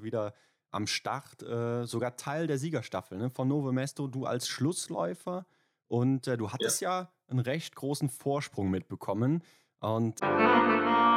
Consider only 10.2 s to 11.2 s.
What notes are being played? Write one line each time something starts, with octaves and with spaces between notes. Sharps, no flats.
G2 D3 F3 G3
A3
B3
A#3
A3
A#3